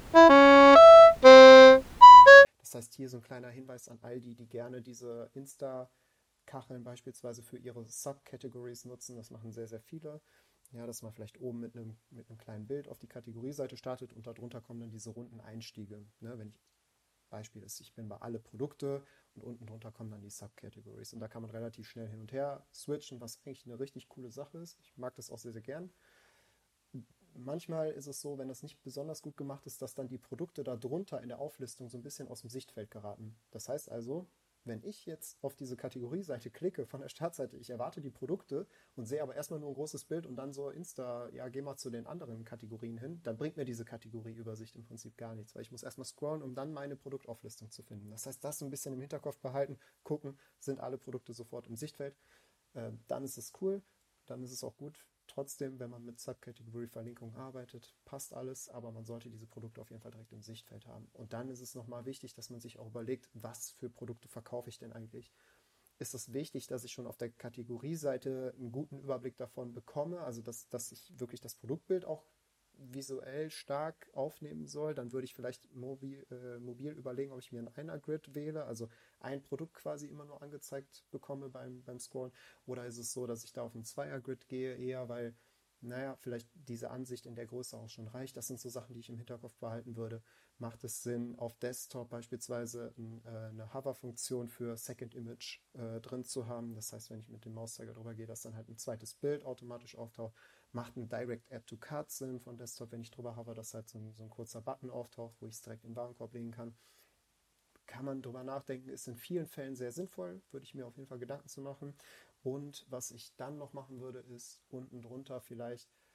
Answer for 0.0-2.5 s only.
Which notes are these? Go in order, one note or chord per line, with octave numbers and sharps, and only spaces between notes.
E4
C#4
E5
C4
B5
C#5